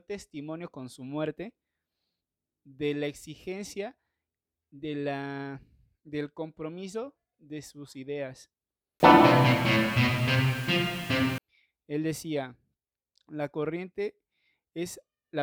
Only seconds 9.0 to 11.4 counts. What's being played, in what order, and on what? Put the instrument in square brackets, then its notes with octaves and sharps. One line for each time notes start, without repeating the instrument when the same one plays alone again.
[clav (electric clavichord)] F2 E3 B3 D4 [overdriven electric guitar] A3
[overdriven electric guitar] C3
B2
A2
B2
C3
F3
C3